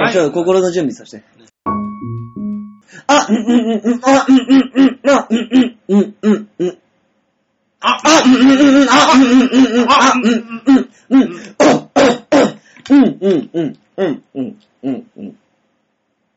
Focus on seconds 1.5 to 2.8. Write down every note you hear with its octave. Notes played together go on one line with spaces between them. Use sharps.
G#3 C#6
A#2
G#3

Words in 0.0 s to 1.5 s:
はい、ちょっと心の準備させて。